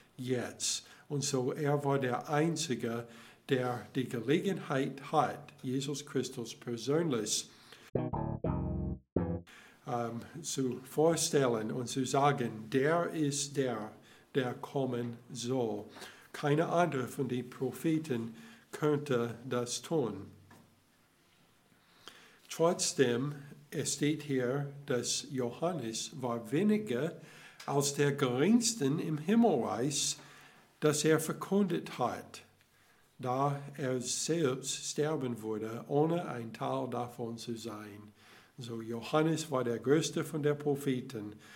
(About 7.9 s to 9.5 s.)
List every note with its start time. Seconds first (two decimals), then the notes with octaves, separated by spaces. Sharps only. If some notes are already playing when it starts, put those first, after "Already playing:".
7.95 B2 D#3
8.12 D1 A2
8.44 C2 F2 D#3
9.16 F2 G#2 E3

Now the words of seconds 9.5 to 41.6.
ähm, zu vorstellen und zu sagen, der ist der, der kommen soll. Keine andere von den Propheten könnte das tun. Trotzdem, es steht hier, dass Johannes war weniger als der geringsten im Himmelreich, das er verkündet hat, da er selbst sterben würde, ohne ein Teil davon zu sein. So Johannes war der größte von den Propheten,